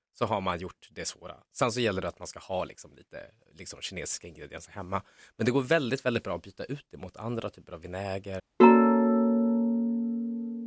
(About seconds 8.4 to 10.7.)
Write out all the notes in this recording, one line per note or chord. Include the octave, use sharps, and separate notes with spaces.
A#3 C#4 F#4 A4 A#5